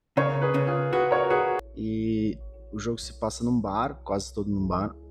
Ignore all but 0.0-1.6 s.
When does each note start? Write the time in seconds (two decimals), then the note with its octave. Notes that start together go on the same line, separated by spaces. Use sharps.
0.17 C#3 A#4 C#5
0.42 G#4 B4
0.54 C#3
0.67 F4 G#4
0.92 F#4 G#4 B4
1.11 A#4 C#5
1.30 F#4 G#4 B4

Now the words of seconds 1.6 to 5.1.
e o jogo se passa num bar, quase todo num bar.